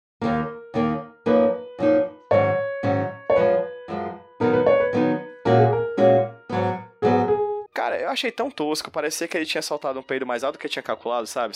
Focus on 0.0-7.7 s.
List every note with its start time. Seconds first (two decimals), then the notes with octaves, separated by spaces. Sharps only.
0.21 D#2 D#3 A#3 A#4
0.74 D#2 D#3 A#3
1.26 F#2 F3 A#3 D#4 B4
1.79 F#2 F3 A#3 D#4
2.31 G#2 D#3 F#3 C#4 C#5
2.83 G#2 D#3 F#3 C#4
3.30 C#5
3.36 F#2 F3 G#3 B4
3.88 F#2 F3 G#3
4.40 D#3 F#3 B3 D#4 A#4
4.53 B4
4.66 C#5
4.80 B4
4.93 D#3 F#3 B3 D#4
5.45 A#2 G#3 C#4 F#4 A#4
5.59 G#4
5.73 A#4
5.97 A#2 G#3 C#4 F#4
6.49 G#2 F#3 B3
7.02 G#2 F#3 B3 G#4
7.28 G#4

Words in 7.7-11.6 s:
Cara, eu achei tão tosco, parecia que ele tinha soltado um peido mais alto do que tinha calculado, sabe?